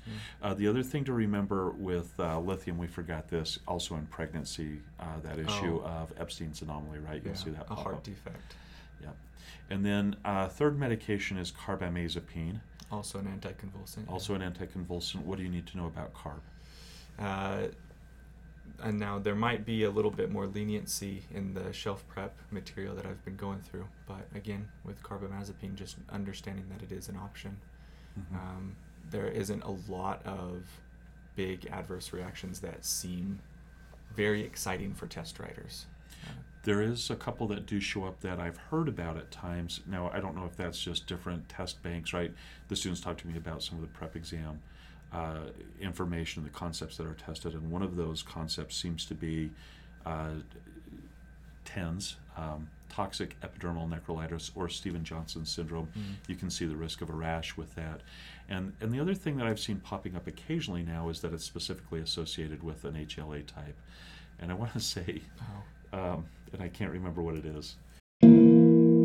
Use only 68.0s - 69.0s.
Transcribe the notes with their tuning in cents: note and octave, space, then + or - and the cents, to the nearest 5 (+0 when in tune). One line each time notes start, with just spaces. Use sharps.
E3 +20 A#3 -5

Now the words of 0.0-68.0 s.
Mm. Uh, the other thing to remember with uh, lithium, we forgot this also in pregnancy, uh, that issue Oh. of Ebstein's anomaly, right? You'll Yeah, see that a heart up. defect. Yep. And then uh, third medication is carbamazepine, Also an anticonvulsant. also an anticonvulsant. What do you need to know about carb? And now there might be a little bit more leniency in the shelf prep material that I've been going through, but again, with carbamazepine, just understanding that it is an option. Mhm. Um, there isn't a lot of big adverse reactions that seem very exciting for test writers. Uh, There is a couple that do show up that I've heard about at times. Now, I don't know if that's just different test banks, right? The students talk to me about some of the prep exam uh, information, the concepts that are tested, and one of those concepts seems to be uh, TENS, um, toxic epidermal necrolysis, or Steven Johnson syndrome. Mm. You can see the risk of a rash with that. And, and the other thing that I've seen popping up occasionally now is that it's specifically associated with an HLA type. And I want to say, oh, um, and I can't remember what it is.